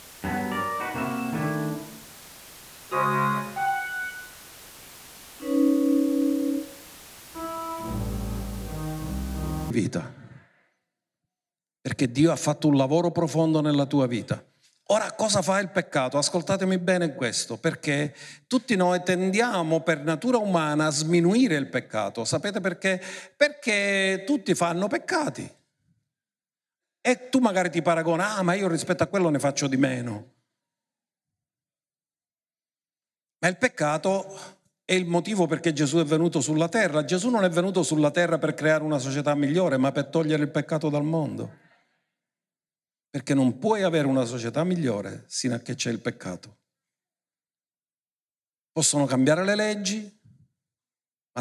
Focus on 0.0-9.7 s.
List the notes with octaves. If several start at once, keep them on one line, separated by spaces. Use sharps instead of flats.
G2 F#3 B3
A#4 D5
D#4 F#4 B4
C3 A#3 F#4 E5
D#3 A3 D4 E4
C#3 G#3 F#4 C5 C#6 D#6
F#5 G5
C#4 D#4 B4 C#5
E4
A1 G2
D#3
C2
F2 D#3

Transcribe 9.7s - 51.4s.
vita perché Dio ha fatto un lavoro profondo nella tua vita. Ora cosa fa il peccato? Ascoltatemi bene questo, perché tutti noi tendiamo per natura umana a sminuire il peccato. Sapete perché? Perché tutti fanno peccati. E tu magari ti paragoni, ah ma io rispetto a quello ne faccio di meno. Ma il peccato è il motivo perché Gesù è venuto sulla terra. Gesù non è venuto sulla terra per creare una società migliore, ma per togliere il peccato dal mondo perché non puoi avere una società migliore sino a che c'è il peccato. Possono cambiare le leggi, ma